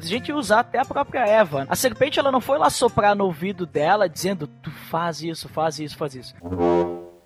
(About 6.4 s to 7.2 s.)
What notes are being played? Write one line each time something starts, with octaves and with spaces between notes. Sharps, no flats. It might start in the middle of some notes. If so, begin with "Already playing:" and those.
F2
F#2
F2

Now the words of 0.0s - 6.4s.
A gente usar até a própria Eva. A serpente ela não foi lá soprar no ouvido dela dizendo tu faz isso, faz isso, faz isso.